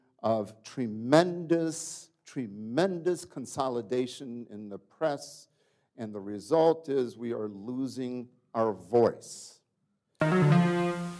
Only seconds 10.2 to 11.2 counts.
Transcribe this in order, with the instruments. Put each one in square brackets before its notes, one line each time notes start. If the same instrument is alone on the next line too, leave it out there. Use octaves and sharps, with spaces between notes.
[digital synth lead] D#3
F#3
D3
F3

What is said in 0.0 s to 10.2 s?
of tremendous, tremendous consolidation in the press, and the result is we are losing our voice.